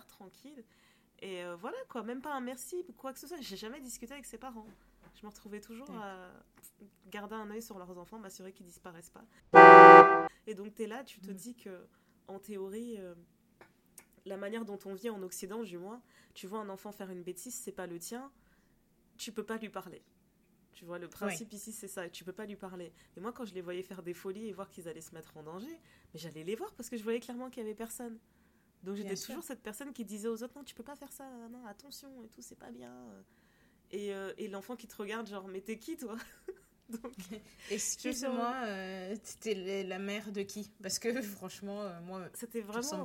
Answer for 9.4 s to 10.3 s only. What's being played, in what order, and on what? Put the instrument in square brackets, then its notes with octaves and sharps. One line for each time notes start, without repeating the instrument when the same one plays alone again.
[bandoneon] E3 F#3 G4 B4